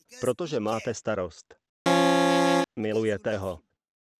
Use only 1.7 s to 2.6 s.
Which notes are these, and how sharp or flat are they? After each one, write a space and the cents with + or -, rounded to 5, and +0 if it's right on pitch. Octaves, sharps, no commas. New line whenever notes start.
F3 -15 C#4 -5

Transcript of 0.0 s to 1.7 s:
Protože máte starost.